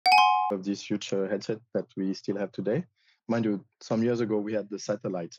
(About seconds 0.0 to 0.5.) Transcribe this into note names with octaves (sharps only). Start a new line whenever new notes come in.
F#5
G#5
C6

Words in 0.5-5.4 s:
of this huge uh, headset that we still have today mind you, some years ago we had the satellites